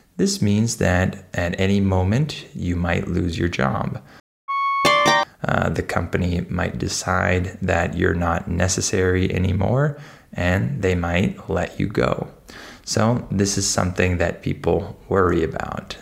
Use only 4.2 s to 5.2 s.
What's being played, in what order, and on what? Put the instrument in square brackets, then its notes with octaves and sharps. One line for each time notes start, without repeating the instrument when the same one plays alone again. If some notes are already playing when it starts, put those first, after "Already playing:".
[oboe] C#6
[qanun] D5 C6
[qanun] G5 D6 [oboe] A#5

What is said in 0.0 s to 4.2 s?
this means that at any moment you might lose your job.